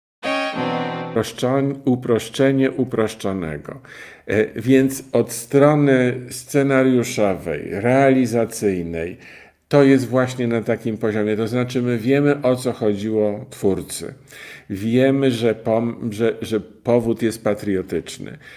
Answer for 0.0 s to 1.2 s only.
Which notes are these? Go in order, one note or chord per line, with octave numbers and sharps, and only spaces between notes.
C#4 C#5 D#5 G5
B2 E3 F#3 C4 D4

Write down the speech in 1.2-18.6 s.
uproszczenie uproszczonego. E, więc od strony scenariuszowej, realizacyjnej, to jest właśnie na takim poziomie. To znaczy, my wiemy o co chodziło twórcy. Wiemy, że, że, że powód jest patriotyczny.